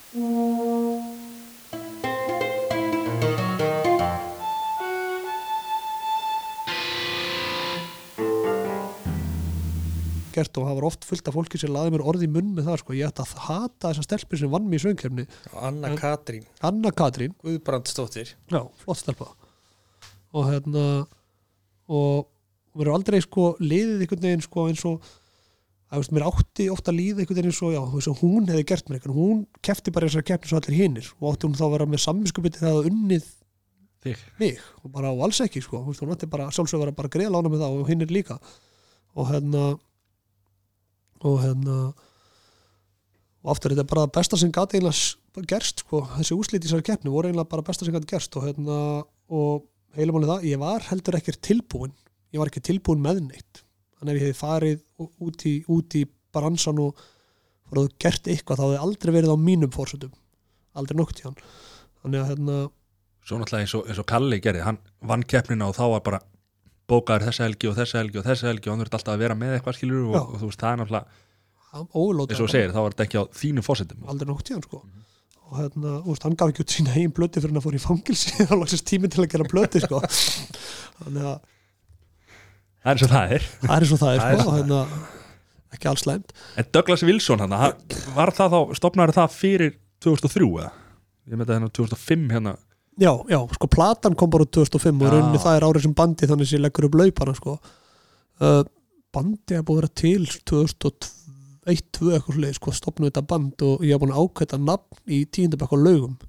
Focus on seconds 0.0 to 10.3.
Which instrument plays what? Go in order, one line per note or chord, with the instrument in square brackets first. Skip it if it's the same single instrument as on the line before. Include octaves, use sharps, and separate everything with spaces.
[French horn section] A#3
[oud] E4
C4
F4
C5
E4
E4
A#2
D#3
F#3
D#3
F4
F2
[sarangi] A5
F#4
A5
A5
[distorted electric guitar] F3 B4
[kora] A2 C4
G2 D4 F5
G3 G#3
[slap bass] E2 D#3 G3